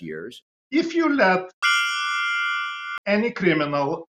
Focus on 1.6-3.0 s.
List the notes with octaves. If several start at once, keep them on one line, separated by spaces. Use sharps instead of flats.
D6 F6 F#6 C7 D7 F#7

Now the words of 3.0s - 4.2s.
any criminal